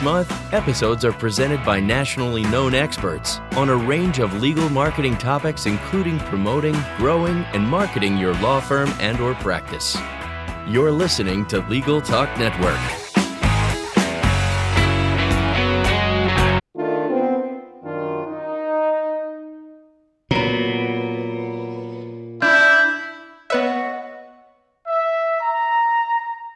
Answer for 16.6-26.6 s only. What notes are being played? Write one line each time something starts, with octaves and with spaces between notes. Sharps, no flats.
D#3 A3 D4 F4
B3 C4
F#2 D#3 D4 F4
D#4
A#2 F#3 B3
D4 E4 G6
B3 F#4 B4 C#5 D#5 E5 F#5
E5
A#5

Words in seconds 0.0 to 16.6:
month, episodes are presented by nationally known experts on a range of legal marketing topics including promoting, growing, and marketing your law firm and or practice. You're listening to Legal Talk Network.